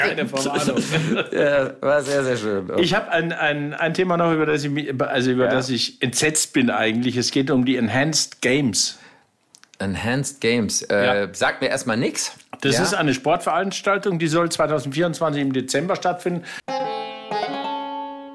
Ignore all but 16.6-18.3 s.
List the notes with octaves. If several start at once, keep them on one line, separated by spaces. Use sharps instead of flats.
C4 G#5
C4
A3
G#3 G#5
F#5
C#4
G#5
A5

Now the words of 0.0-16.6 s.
Keine Verwarnung. Ja, war sehr, sehr schön. Ich habe ein, ein, ein Thema noch, über das ich, mich- also über Ja. das ich entsetzt bin eigentlich. Es geht um die Enhanced Games. Enhanced Games. Äh, Ja. Sagt mir erstmal nix. Das ja? ist eine Sportveranstaltung, die soll 2024 im Dezember stattfinden.